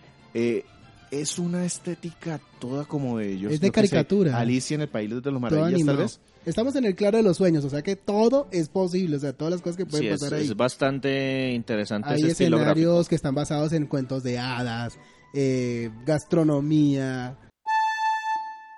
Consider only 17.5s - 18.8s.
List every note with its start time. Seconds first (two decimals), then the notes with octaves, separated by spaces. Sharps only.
17.67 A5